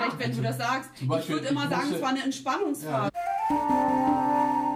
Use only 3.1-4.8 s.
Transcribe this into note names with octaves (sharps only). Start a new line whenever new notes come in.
F5
G5
A5
D4 A#5
C4 A#5
C4 A#5
D4